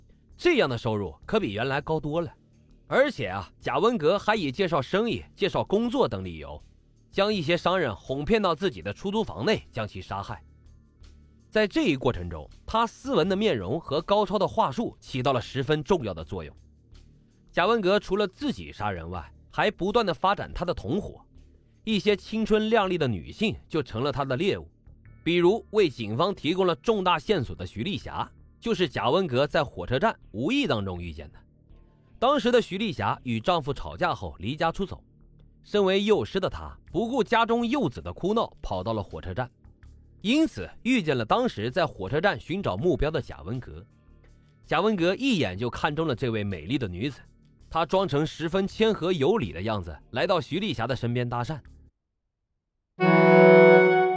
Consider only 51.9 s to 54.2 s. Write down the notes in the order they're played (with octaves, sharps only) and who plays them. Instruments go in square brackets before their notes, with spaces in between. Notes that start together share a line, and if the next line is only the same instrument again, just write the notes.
[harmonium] E3 F#3 [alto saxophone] F#4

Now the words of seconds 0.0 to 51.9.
这样的收入可比原来高多了。而且啊，贾文革还以介绍生意、介绍工作等理由，将一些商人哄骗到自己的出租房内，将其杀害。在这一过程中，他斯文的面容和高超的话术起到了十分重要的作用。贾文革除了自己杀人外，还不断的发展他的同伙，一些青春靓丽的女性就成了他的猎物。比如为警方提供了重大线索的徐丽霞，就是贾文革在火车站无意当中遇见的。当时的徐丽霞与丈夫吵架后离家出走，身为幼师的她不顾家中幼子的哭闹，跑到了火车站，因此遇见了当时在火车站寻找目标的贾文革。贾文革一眼就看中了这位美丽的女子。他装成十分谦和有礼的样子，来到徐丽霞的身边搭讪，